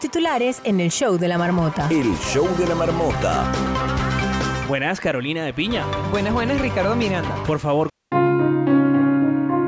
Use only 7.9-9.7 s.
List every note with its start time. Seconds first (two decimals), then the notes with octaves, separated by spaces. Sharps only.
8.11 C#3 G#3 F4
8.39 D#4
8.67 C#4
8.94 C#4
9.22 D#4
9.49 F4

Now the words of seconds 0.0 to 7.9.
titulares en el show de la marmota. El show de la marmota. Buenas, Carolina de Piña. Buenas, buenas, Ricardo Miranda. Por favor,